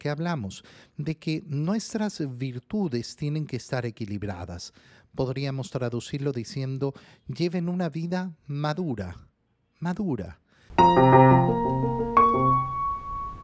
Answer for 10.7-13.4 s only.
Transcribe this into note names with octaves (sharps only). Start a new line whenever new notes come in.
F3 A#5
C3
C3
F3
A#3
C3
A#3
A#3
A#3 C#6
C3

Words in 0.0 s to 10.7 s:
qué hablamos? De que nuestras virtudes tienen que estar equilibradas podríamos traducirlo diciendo, lleven una vida madura, madura,